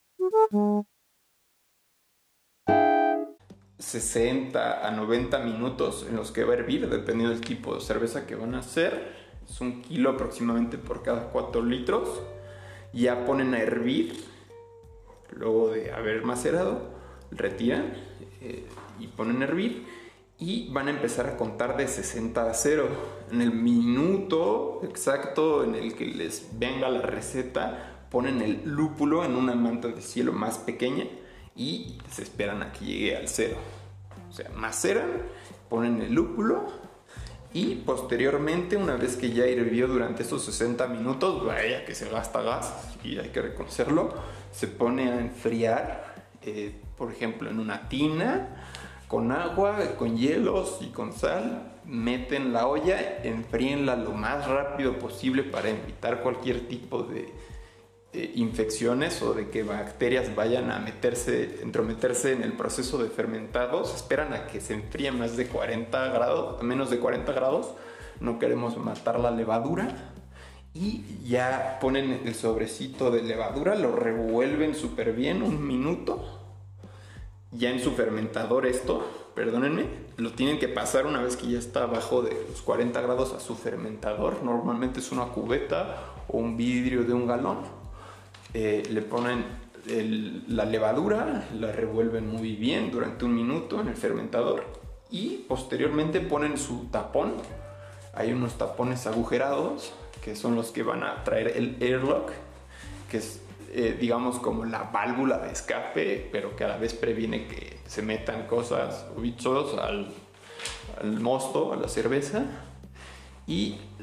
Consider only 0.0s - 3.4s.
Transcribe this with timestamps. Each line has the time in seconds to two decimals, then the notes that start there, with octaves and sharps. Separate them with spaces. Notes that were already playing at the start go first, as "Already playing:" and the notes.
0.19 F#4
0.32 A4
0.52 G#3
2.68 D4 E4 G#4 E5 F5 G5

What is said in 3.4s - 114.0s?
60 a 90 minutos en los que va a hervir, dependiendo del tipo de cerveza que van a hacer, es un kilo aproximadamente por cada 4 litros, ya ponen a hervir, luego de haber macerado, retiran eh, y ponen a hervir y van a empezar a contar de 60 a 0. En el minuto exacto en el que les venga la receta, ponen el lúpulo en una manta de cielo más pequeña y se esperan a que llegue al cero. O sea, maceran, ponen el lúpulo y posteriormente, una vez que ya hirvió durante esos 60 minutos, vaya que se gasta gas y hay que reconocerlo, se pone a enfriar, eh, por ejemplo, en una tina con agua, con hielos y con sal, meten la olla, enfríenla lo más rápido posible para evitar cualquier tipo de infecciones o de que bacterias vayan a meterse, entrometerse en el proceso de fermentados. Esperan a que se enfríe más de 40 grados, a menos de 40 grados. No queremos matar la levadura. Y ya ponen el sobrecito de levadura, lo revuelven súper bien un minuto ya en su fermentador esto, perdónenme, lo tienen que pasar una vez que ya está abajo de los 40 grados a su fermentador. Normalmente es una cubeta o un vidrio de un galón. Eh, le ponen la levadura, la revuelven muy bien durante un minuto en el fermentador y posteriormente ponen su tapón. Hay unos tapones agujerados que son los que van a traer el airlock, que es eh, digamos, como la válvula de escape, pero que a la vez previene que se metan cosas o bichos al, al mosto, a la cerveza. Y